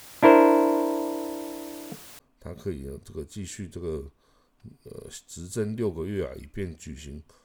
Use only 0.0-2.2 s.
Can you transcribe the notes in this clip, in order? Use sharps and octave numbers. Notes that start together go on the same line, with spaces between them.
D4 E4 A#4 C5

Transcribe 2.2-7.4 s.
他可以这个继续这个呃执政六个月啊，以便举行